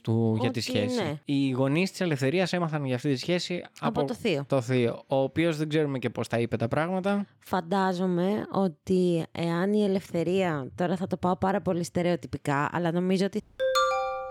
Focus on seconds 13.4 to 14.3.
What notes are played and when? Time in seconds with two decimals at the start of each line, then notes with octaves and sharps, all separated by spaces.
13.60 C5
13.75 D6 F6
13.91 G5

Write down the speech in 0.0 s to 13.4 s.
του για τη Ότι σχέση. ναι. Οι γονείς της ελευθερίας έμαθαν για αυτή τη σχέση Από το θείο. Το θείο, ο οποίος δεν ξέρουμε και πώς τα είπε τα πράγματα. Φαντάζομαι ότι εάν η ελευθερία, τώρα θα το πάω πάρα πολύ στερεοτυπικά, αλλά νομίζω ότι